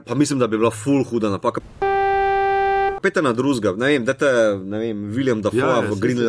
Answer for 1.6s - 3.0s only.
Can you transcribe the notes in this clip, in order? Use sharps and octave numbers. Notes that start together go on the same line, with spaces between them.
G4